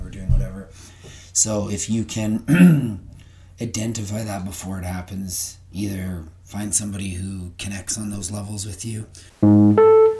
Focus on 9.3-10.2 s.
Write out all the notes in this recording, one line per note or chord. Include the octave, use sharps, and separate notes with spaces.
G#2
A4